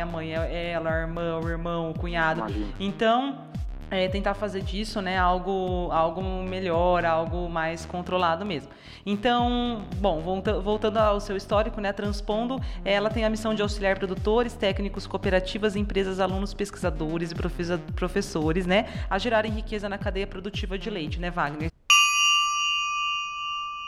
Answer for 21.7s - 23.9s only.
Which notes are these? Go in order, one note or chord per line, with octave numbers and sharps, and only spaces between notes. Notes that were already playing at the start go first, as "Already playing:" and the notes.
D6 D#7 F7 F#7